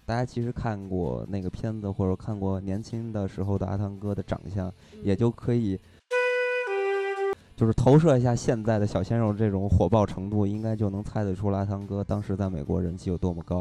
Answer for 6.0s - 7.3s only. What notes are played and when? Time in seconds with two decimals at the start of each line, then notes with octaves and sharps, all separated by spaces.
6.11 B4
6.64 B4
6.67 G4
7.16 G4